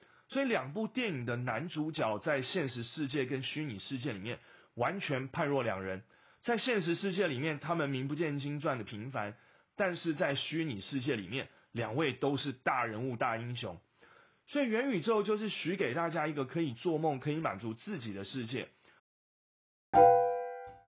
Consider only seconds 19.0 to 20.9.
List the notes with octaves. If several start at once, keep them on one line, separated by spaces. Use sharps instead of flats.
B4 F5 G5